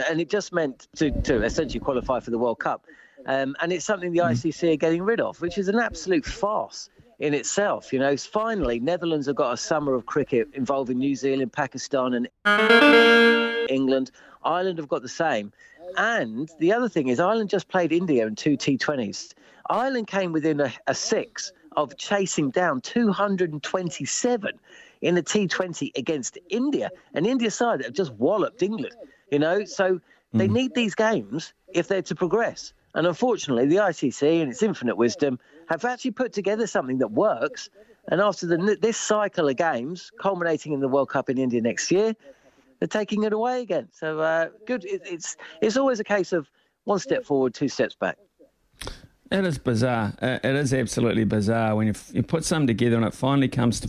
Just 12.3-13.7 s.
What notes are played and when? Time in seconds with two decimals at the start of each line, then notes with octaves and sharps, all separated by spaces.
12.46 G#3
12.58 A3
12.69 A#3
12.81 D4
12.93 A#3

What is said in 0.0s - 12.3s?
And it just meant to, to essentially qualify for the World Cup. Um, and it's something the hmm. ICC are getting rid of, which is an absolute farce in itself. You know, finally, Netherlands have got a summer of cricket involving New Zealand, Pakistan, and